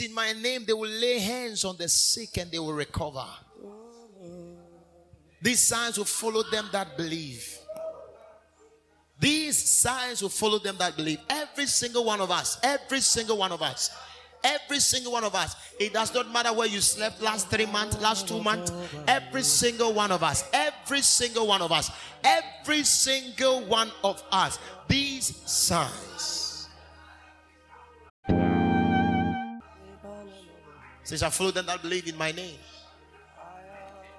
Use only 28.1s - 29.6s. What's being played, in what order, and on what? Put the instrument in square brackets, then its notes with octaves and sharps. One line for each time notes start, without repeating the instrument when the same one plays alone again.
[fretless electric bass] F2 G#2 [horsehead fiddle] A#3 G5